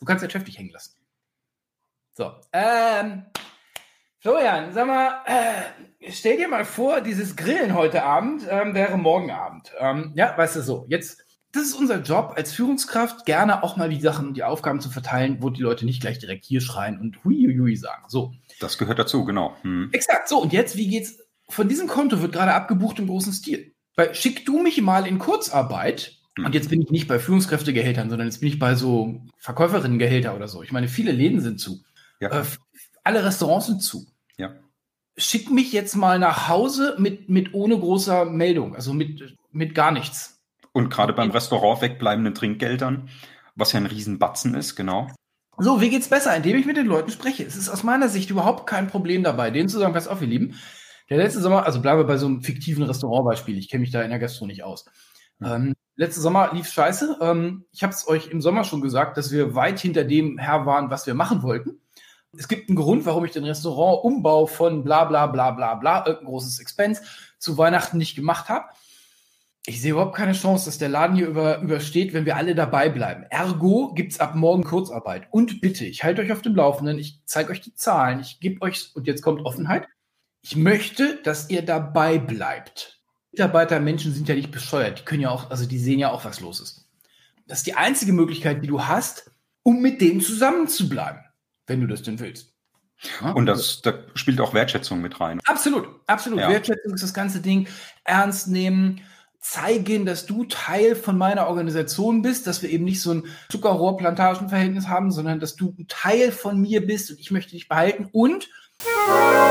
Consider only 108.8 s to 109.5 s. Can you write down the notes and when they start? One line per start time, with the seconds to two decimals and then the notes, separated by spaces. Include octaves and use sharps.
108.86 A#4
108.96 G#4
109.06 A#2 G#3 C#4 G4
109.19 A#4
109.31 C5